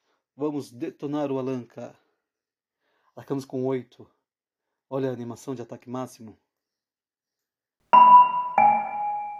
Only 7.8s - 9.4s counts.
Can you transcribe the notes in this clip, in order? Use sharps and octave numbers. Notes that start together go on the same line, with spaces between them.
B5
G#5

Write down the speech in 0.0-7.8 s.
Vamos detonar o Alanka. Atacamos com oito. Olha a animação de ataque máximo.